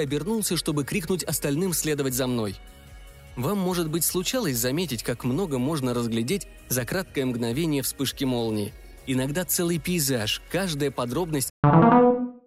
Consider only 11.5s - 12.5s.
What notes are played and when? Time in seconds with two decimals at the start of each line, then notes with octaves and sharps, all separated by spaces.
11.64 D3
11.73 E3
11.82 A#3
11.92 B3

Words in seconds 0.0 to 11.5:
обернулся, чтобы крикнуть остальным следовать за мной. Вам, может быть, случалось заметить, как много можно разглядеть за краткое мгновение вспышки молнии. Иногда целый пейзаж, каждая подробность